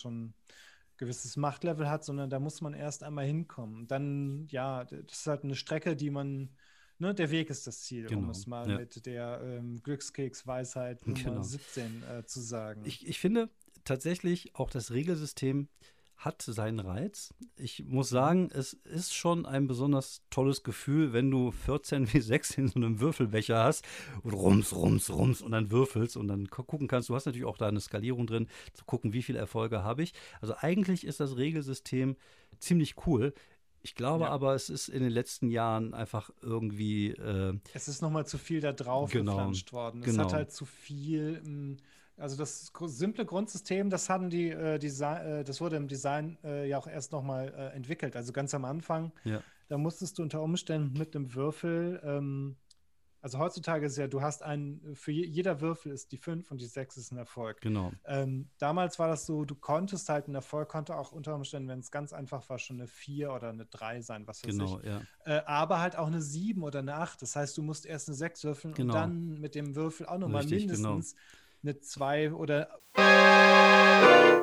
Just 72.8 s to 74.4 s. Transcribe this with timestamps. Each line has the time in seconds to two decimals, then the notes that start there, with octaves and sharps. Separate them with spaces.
72.98 G3 C5 C#5 D#5 G#5
74.01 B2 D#3 F4 A4 B4 D5